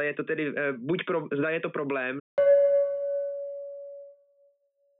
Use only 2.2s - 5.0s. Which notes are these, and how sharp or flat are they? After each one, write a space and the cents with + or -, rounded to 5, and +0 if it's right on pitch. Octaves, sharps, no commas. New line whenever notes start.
C#5 +30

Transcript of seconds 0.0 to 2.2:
je to tedy, eh, buď pro, zda je to problém,